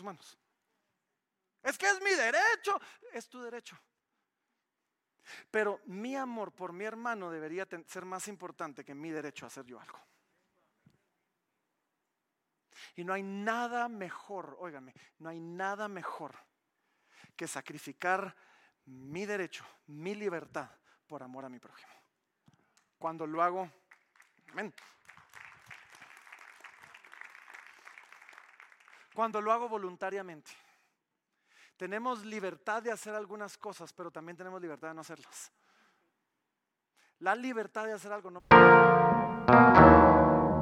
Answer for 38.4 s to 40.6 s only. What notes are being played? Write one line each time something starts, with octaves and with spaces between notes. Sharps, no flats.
D3 F3 A#3 A#4
B2 A#3
D#2 E3 F#3 E4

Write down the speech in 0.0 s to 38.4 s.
humanos. Es que es mi derecho, es tu derecho. Pero mi amor por mi hermano debería ser más importante que mi derecho a hacer yo algo. Y no hay nada mejor, óigame, no hay nada mejor que sacrificar mi derecho, mi libertad por amor a mi prójimo. Cuando lo hago, amén. Cuando lo hago voluntariamente. Tenemos libertad de hacer algunas cosas, pero también tenemos libertad de no hacerlas. La libertad de hacer algo no